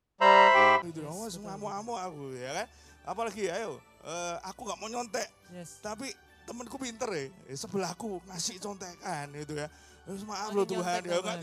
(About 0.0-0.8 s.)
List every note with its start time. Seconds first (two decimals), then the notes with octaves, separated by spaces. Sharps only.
0.21 G3 C5 E5 A#5 B5
0.54 G#2 G4 G5